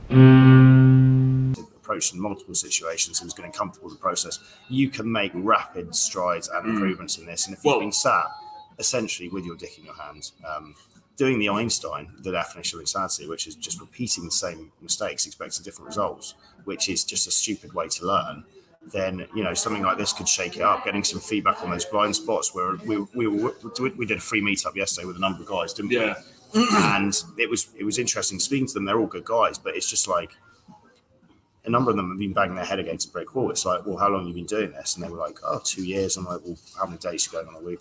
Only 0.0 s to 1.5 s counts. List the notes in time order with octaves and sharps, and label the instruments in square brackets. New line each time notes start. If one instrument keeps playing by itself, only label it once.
[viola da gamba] C3